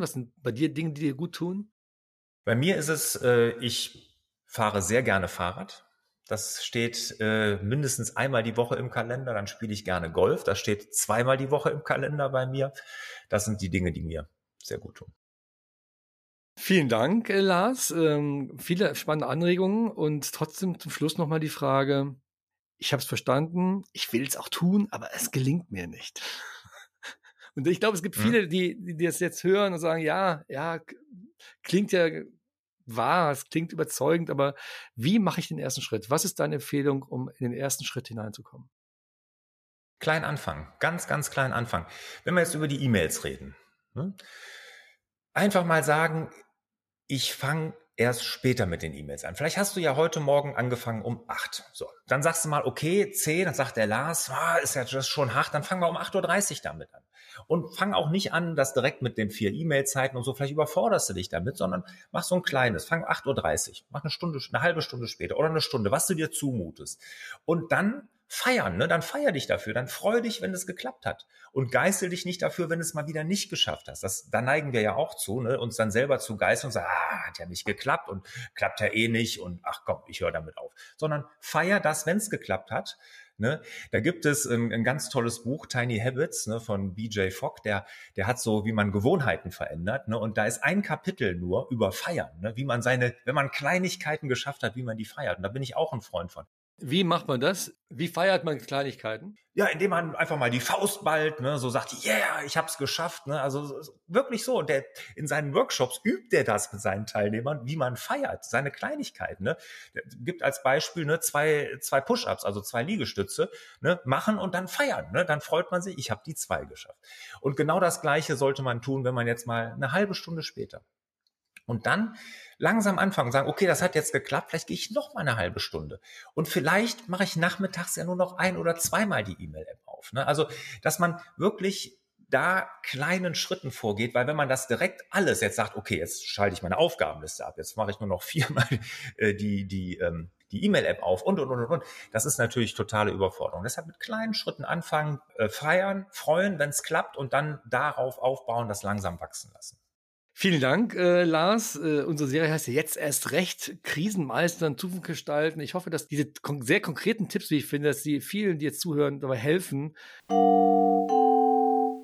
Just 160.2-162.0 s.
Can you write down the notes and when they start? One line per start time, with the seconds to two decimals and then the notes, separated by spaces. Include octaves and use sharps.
160.29 G3 D4 A#4 F5 F#5
161.09 C4 A4 F#5 G5